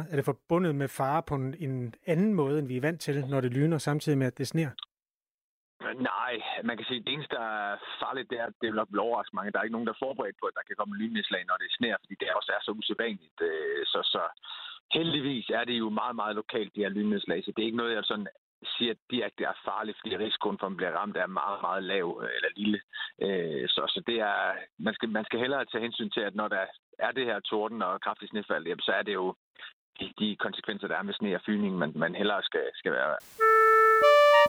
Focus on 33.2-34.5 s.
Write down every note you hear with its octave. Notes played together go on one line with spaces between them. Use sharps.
A4
D5
A#5